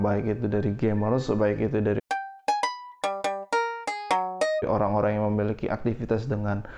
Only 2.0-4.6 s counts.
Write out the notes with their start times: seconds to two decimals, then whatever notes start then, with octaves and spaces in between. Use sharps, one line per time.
2.11 G5
2.48 G#5
2.63 B5
3.04 G3
3.24 G3
3.53 A#4
3.87 G#4
4.11 F#3
4.41 D#5